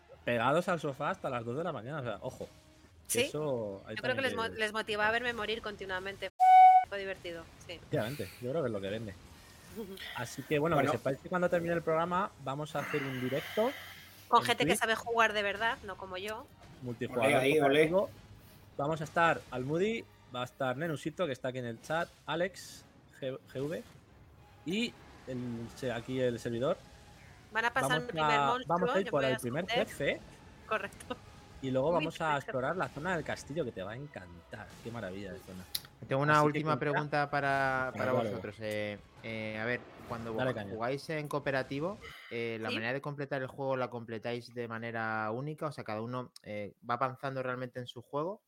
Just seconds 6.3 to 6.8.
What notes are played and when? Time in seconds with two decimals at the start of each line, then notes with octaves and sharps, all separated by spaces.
6.40 F#5